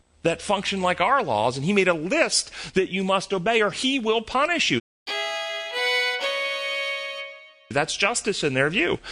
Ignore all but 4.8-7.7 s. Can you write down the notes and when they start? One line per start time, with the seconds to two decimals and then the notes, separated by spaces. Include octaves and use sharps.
5.07 G#4 E5
5.73 B4 F#5
6.20 C#5 D#5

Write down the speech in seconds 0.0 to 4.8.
that function like our laws, and he made a list that you must obey or he will punish you.